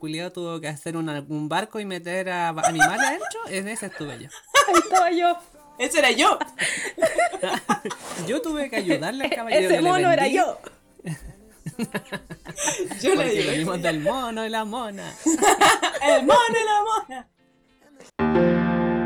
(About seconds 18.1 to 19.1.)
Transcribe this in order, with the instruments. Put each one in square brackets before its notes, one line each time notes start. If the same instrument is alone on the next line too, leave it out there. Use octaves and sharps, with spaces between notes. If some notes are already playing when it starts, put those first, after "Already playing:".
[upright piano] D#2
F3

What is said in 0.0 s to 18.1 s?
culiado tuvo que hacer una- un barco y meter a animales adentro, en ese estuve yo. Ahí estaba yo. Ese era yo. Yo tuve que ayudarle al caballero. Ese mono era yo. Yo le digo. venimos del mono y la mona. El mono y la mona.